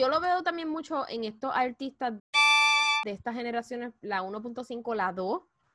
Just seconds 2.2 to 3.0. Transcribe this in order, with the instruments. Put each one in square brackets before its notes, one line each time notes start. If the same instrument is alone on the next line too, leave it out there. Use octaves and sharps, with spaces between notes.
[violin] A5 D6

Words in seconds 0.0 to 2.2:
yo lo veo también mucho en estos artistas